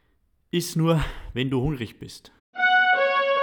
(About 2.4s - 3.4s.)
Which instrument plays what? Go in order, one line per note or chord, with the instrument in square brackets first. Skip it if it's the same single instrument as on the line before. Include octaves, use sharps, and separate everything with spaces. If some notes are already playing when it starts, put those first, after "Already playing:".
[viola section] F#5
C#5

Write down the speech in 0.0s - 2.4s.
ist nur, wenn du hungrig bist.